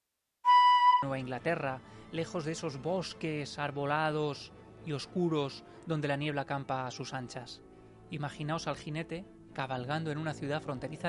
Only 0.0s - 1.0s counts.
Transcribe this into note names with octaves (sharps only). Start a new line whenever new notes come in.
B5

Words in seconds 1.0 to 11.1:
Nueva Inglaterra, lejos de esos bosques arbolados y oscuros donde la niebla campa a sus anchas? Imaginaos al jinete cabalgando en una ciudad fronteriza